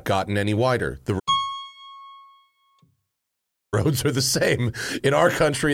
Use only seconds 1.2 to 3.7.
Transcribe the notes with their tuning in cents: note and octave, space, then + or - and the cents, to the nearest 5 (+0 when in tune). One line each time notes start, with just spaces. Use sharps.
C#6 -20